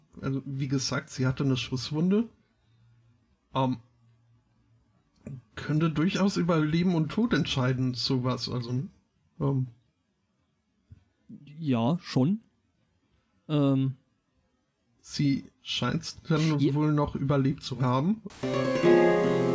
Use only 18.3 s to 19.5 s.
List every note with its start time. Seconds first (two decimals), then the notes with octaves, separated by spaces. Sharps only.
18.43 C3 D5
18.54 C#5
18.65 C5
18.75 B4 C#5
18.83 F3 G#3 B3
19.23 C3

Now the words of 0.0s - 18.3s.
also wie gesagt, sie hatte eine Schusswunde. Ähm, könnte durchaus über Leben und Tod entscheiden, sowas, also, ähm. Ja, schon. Ähm. Sie scheint dann ja. wohl noch überlebt zu haben.